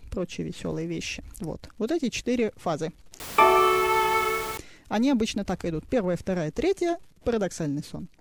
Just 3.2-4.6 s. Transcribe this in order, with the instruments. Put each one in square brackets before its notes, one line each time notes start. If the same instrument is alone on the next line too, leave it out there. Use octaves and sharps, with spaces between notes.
[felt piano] F#4 E5 A5 [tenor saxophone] A4 [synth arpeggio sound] D6